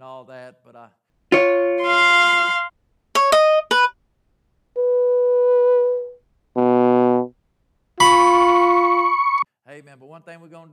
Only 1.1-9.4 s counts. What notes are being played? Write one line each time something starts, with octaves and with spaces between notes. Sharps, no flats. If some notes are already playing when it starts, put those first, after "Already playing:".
F4 C#5
F5 C6
C#5
D#5
B4
B4
B2
F4 B5 C#6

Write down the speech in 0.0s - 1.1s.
all that. But uh,